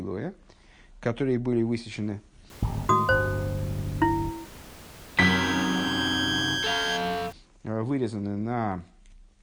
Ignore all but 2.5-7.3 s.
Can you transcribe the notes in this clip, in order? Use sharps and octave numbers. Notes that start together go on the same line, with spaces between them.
D1 G#1
A2 D#3 G#3 F#4 D#6
D1 G1 G2 C5
E4
F#2 C3 D#3 G6 G#6 B6
A4 F5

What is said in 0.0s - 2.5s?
лоя, которые были высечены,